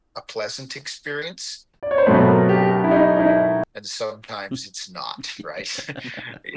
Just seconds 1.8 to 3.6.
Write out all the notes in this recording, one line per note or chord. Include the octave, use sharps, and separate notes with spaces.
D5
C#5
C5
B2 F#3 A3 C4 B4
A#4
G4
G4
E4
D#4
D#4
E4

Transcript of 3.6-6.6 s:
and sometimes it's not right